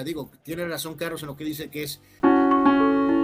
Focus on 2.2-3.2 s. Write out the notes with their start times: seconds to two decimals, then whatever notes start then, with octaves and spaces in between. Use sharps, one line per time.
2.23 C#4 E4 F#4
2.51 C#6
2.65 C#4
2.80 A4
3.09 E4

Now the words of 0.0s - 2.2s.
Digo, tiene razón Carlos en lo que dice que es